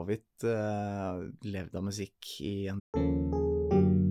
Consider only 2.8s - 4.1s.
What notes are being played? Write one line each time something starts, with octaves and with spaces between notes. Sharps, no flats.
D#2 C#3 F3 A#3 C#4 A4
G#4
F#2 D3 F#3 A#3 G4